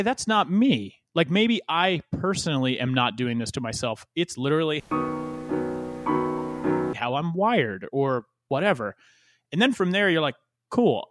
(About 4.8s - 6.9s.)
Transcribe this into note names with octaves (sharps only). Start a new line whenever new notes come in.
F#2 D#3 F#3 B3 C#6 D#6
F#2 D#3 F#3 B3
F#2 D#3 F#3 B3 B5 C#6
F#2 D#3 F#3 B3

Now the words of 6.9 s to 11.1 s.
how I'm wired or whatever. And then from there, you're like, cool,